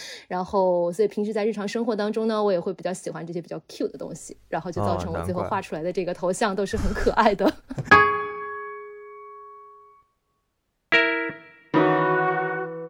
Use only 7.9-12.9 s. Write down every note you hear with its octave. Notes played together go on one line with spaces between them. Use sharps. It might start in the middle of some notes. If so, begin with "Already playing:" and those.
G#4 C#6 G#6
E4 A#4 E5
D#3 E3 C#4 D#4 F#4